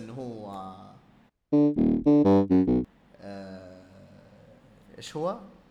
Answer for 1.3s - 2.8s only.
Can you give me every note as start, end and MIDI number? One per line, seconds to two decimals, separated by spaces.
1.52 1.68 50
1.76 1.96 27
2.06 2.20 50
2.24 2.40 43
2.50 2.62 42
2.67 2.78 35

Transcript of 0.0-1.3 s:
إنه هو آه،